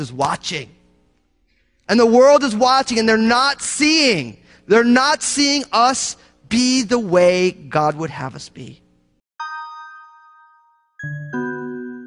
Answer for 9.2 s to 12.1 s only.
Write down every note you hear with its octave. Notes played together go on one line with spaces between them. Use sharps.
A#5 D#6 G6
D3 G#6
B3 F#4 G6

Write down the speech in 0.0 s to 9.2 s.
is watching. And the world is watching and they're not seeing. They're not seeing us be the way God would have us be.